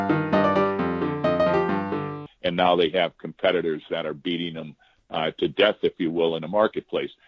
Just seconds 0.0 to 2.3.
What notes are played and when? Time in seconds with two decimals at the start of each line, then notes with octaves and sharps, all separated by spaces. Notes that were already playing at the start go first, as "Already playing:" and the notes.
Already playing: G2 F5
0.09 D#3
0.33 G2 D#5
0.44 D5
0.56 G3 D5
0.79 F2
1.01 D3
1.24 F2 D#5
1.40 D#5
1.46 F3
1.54 G4
1.69 G2
1.92 D3